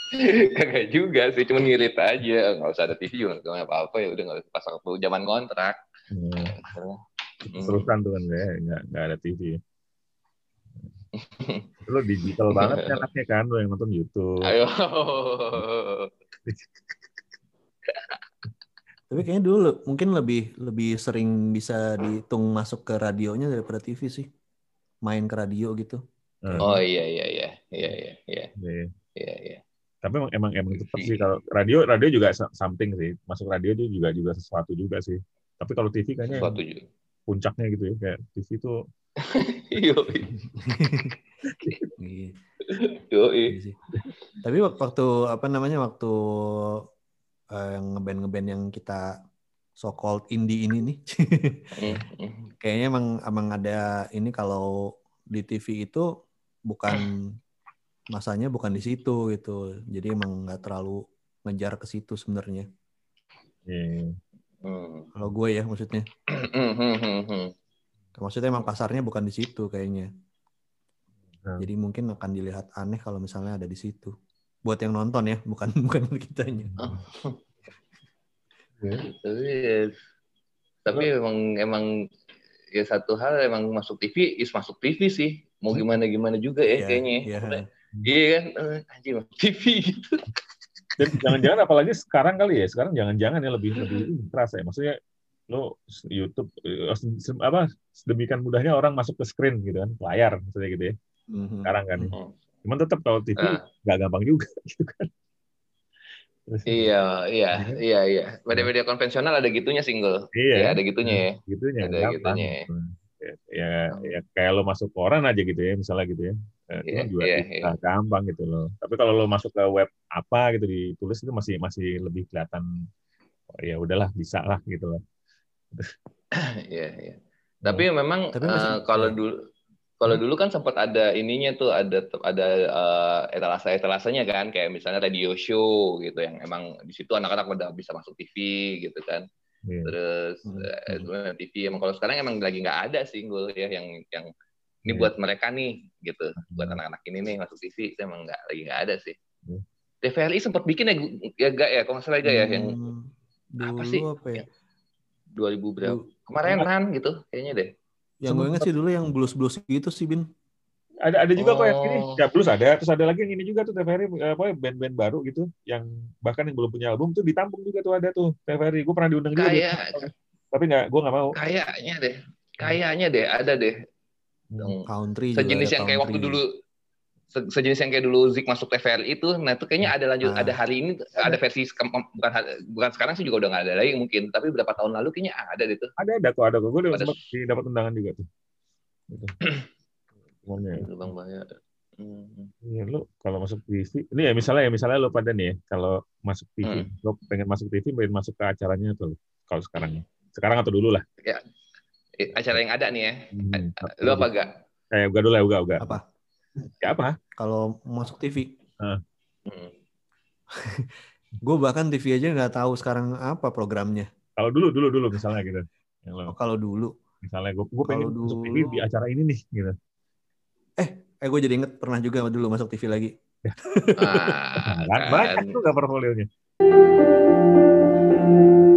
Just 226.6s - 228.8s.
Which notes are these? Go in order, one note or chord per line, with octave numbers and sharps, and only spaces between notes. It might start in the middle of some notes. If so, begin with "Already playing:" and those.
Already playing: F3 G4
G4
D4
F3
D4
F3
F3
F3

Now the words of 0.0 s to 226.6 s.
Kagak juga sih, cuma ngirit aja. Nggak usah ada TV juga, nggak apa-apa ya. Udah nggak pas waktu zaman kontrak. Hmm. Terusan tuh kan ya, nggak, nggak ada TV. Lo digital banget kan anaknya kan, lo yang nonton YouTube. Ayo. Tapi kayaknya dulu mungkin lebih lebih sering bisa dihitung masuk ke radionya daripada TV sih. Main ke radio gitu. Hmm. Oh iya iya iya iya iya iya. Iya iya. iya. Tapi emang emang emang tetap sih kalau radio radio juga something sih. Masuk radio itu juga juga sesuatu juga sih. Tapi kalau TV kayaknya sesuatu juga. Puncaknya gitu ya kayak TV itu Yo. Yo. Tapi waktu apa namanya waktu uh, ngeband ngeband yang kita so called indie ini nih kayaknya emang emang ada ini kalau di TV itu bukan masanya bukan di situ gitu jadi emang nggak terlalu ngejar ke situ sebenarnya yeah. Hmm. kalau gue ya maksudnya hmm. maksudnya emang pasarnya bukan di situ kayaknya hmm. jadi mungkin akan dilihat aneh kalau misalnya ada di situ buat yang nonton ya bukan bukan kitanya oh. tapi ya, tapi emang emang ya satu hal emang masuk TV is masuk TV sih mau gimana gimana juga ya yeah, kayaknya yeah. iya kan uh, anjing masuk TV gitu dan jangan-jangan apalagi sekarang kali ya sekarang jangan-jangan ya lebih lebih terasa ya maksudnya lo YouTube eh, apa sedemikian mudahnya orang masuk ke screen gitu kan layar maksudnya gitu ya mm-hmm. sekarang kan mm-hmm. Cuman tetap kalau TV ah. nggak uh. gampang juga gitu kan. Terus, iya, iya, ya. iya, iya. Media-media konvensional ada gitunya single. Iya, ya, ada gitunya ya. Gitunya. Ada gampang. gitunya. Ya. Ya, ya, kayak lo masuk koran aja gitu ya, misalnya gitu ya. Eh, itu yeah, juga yeah, yeah. gampang gitu loh. Tapi kalau lo masuk ke web apa gitu ditulis itu masih masih lebih kelihatan. Oh, ya udahlah bisa lah gitu loh. Iya, iya. Tapi memang Tapi uh, kalau dulu kalau hmm. dulu kan sempat ada ininya tuh ada ada uh, etalase etalasenya kan kayak misalnya radio show gitu yang emang di situ anak-anak udah bisa masuk TV gitu kan. Yeah. Terus hmm. uh, TV emang kalau sekarang emang lagi nggak ada single ya yang yang ini yeah. buat mereka nih gitu buat hmm. anak-anak ini nih masuk TV itu emang nggak lagi nggak ada sih. Yeah. TVRI sempat bikin ya ya gak ya kalau nggak salah gak ya yang dulu apa sih? Apa ya? 2000 berapa? Kemarin kan gitu kayaknya deh. Yang gue inget sih dulu yang blues-blues gitu sih, Bin. Ada ada juga oh. kok yang ini. Oh. Ya blues ada, terus ada lagi yang ini juga tuh TVRI apa band-band baru gitu yang bahkan yang belum punya album tuh ditampung juga tuh ada tuh TVRI. Gue pernah diundang juga. Kayak tapi nggak, gue nggak mau. Kayaknya deh, kayaknya deh ada deh. Hmm, country sejenis yang kayak waktu dulu sejenis yang kayak dulu Zik masuk TVRI itu, nah itu kayaknya ada lanjut, nah. ada hari ini ada versi bukan bukan sekarang sih juga udah nggak ada lagi mungkin, tapi beberapa tahun lalu kayaknya ada deh tuh. Ada ada kok ada kok, gue udah sempat dapat undangan juga tuh. Gitu. ya. Bang Baya. Hmm. Iya, lo kalau masuk TV, ini ya misalnya ya misalnya lo pada nih ya, kalau masuk TV, hmm. lo pengen masuk TV, pengen masuk ke acaranya tuh, kalau sekarang, sekarang atau dulu lah. Ya, acara yang ada nih ya, hmm. lo apa gak? Eh, uga dulu ya, uga, uga. Apa? Ya apa? Kalau masuk TV. Uh. Hmm. gue bahkan TV aja nggak tahu sekarang apa programnya. Kalau dulu dulu dulu misalnya gitu. Oh, kalau dulu. Misalnya gue gue pengen dulu, masuk TV di acara ini nih gitu. Eh, eh gue jadi inget pernah juga dulu masuk TV lagi. ah, kan. Banyak tuh gak portfolionya.